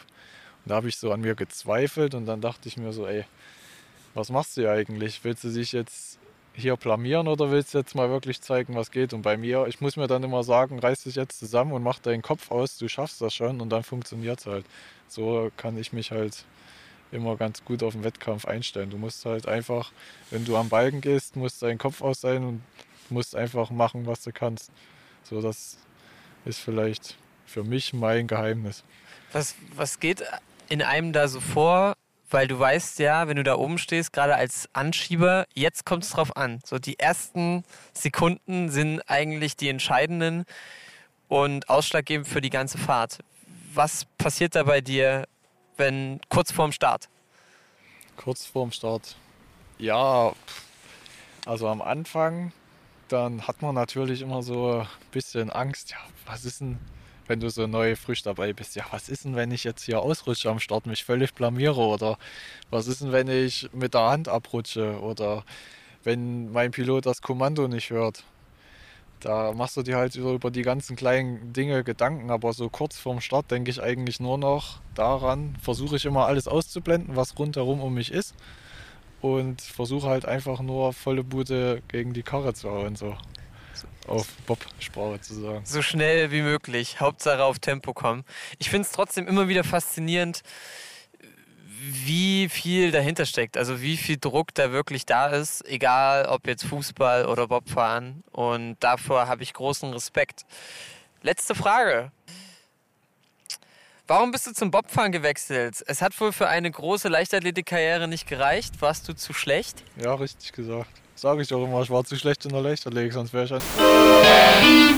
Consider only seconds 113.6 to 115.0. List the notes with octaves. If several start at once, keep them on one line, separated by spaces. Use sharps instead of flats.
A3 D#4 G4 C5 D#5 E6
G3 G#4 E5 F#5
B3 D4 D#4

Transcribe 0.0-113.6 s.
Und da habe ich so an mir gezweifelt und dann dachte ich mir so, ey, was machst du hier eigentlich? Willst du dich jetzt hier blamieren oder willst du jetzt mal wirklich zeigen, was geht? Und bei mir, ich muss mir dann immer sagen, reiß dich jetzt zusammen und mach deinen Kopf aus, du schaffst das schon und dann funktioniert es halt. So kann ich mich halt immer ganz gut auf den Wettkampf einstellen. Du musst halt einfach, wenn du am Balken gehst, musst dein Kopf aus sein und musst einfach machen, was du kannst. So, das ist vielleicht für mich mein Geheimnis. Was, was geht in einem da so vor, weil du weißt ja, wenn du da oben stehst, gerade als Anschieber, jetzt kommt es drauf an. So die ersten Sekunden sind eigentlich die entscheidenden und ausschlaggebend für die ganze Fahrt. Was passiert da bei dir, wenn kurz vorm Start? Kurz vorm Start. Ja, also am Anfang, dann hat man natürlich immer so ein bisschen Angst. Ja, was ist denn, wenn du so neu frisch dabei bist, ja, was ist denn, wenn ich jetzt hier ausrutsche am Start, mich völlig blamiere oder was ist denn, wenn ich mit der Hand abrutsche oder wenn mein Pilot das Kommando nicht hört. Da machst du dir halt über die ganzen kleinen Dinge Gedanken, aber so kurz vorm Start denke ich eigentlich nur noch daran, versuche ich immer alles auszublenden, was rundherum um mich ist und versuche halt einfach nur volle Bude gegen die Karre zu hauen. So auf Bob-Sprache zu sagen. So schnell wie möglich. Hauptsache auf Tempo kommen. Ich finde es trotzdem immer wieder faszinierend, wie viel dahinter steckt. Also wie viel Druck da wirklich da ist, egal ob jetzt Fußball oder Bobfahren. Und davor habe ich großen Respekt. Letzte Frage. Warum bist du zum Bobfahren gewechselt? Es hat wohl für eine große Leichtathletikkarriere nicht gereicht. Warst du zu schlecht? Ja, richtig gesagt. Sage ich doch immer, ich war zu schlecht in der Leichtathletik, sonst wäre ich ja